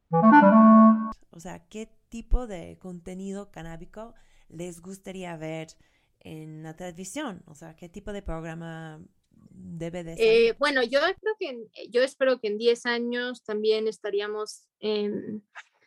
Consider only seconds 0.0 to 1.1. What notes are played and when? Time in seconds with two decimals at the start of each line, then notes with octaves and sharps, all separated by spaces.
0.13 E3
0.22 A3
0.32 D4
0.42 G3
0.52 A3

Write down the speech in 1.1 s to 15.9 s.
O sea, ¿qué tipo de contenido canábico les gustaría ver en la televisión? O sea, ¿qué tipo de programa debe de? Eh, bueno, yo creo que, yo espero que en 10 años también estaríamos en